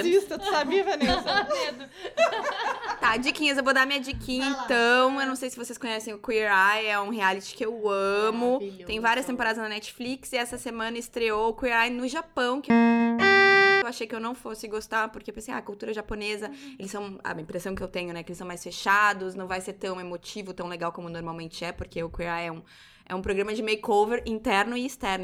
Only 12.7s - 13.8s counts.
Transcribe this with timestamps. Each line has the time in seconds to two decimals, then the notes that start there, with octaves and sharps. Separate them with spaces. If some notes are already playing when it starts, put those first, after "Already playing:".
Already playing: A#3
13.20 G4